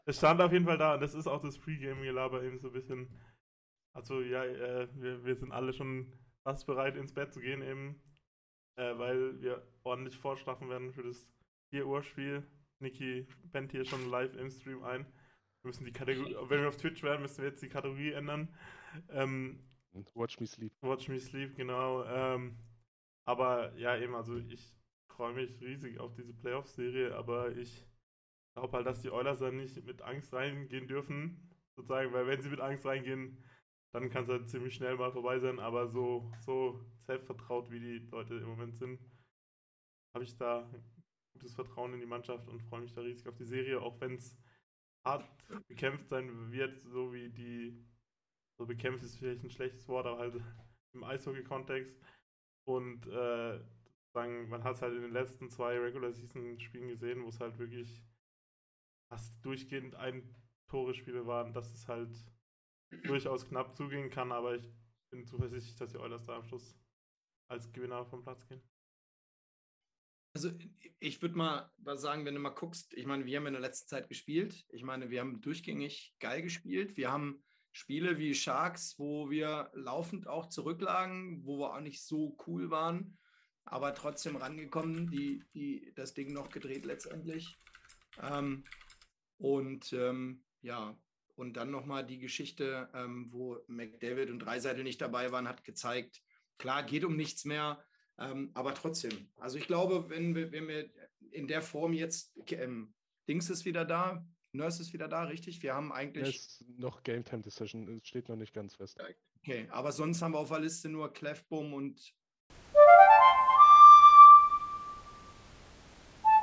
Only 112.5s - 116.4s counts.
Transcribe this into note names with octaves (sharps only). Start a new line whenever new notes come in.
D5
F5
G5
A5
C6
C6
D6
A5